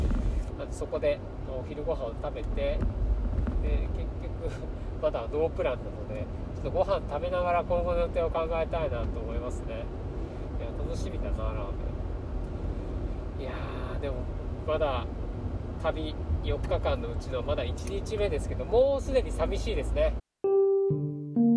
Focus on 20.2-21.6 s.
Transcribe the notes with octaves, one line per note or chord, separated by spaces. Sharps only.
G4
D3
A#3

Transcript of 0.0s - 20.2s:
なんでそこでお昼ご飯を食べてで結局まだノープランなのでちょっとご飯食べながら今後の予定を考えたいなと思いますね。いや楽しみだなラーメン。いやーでもまだ 旅4日間のうちのまだ1日目ですけどもうすでに寂しいですね。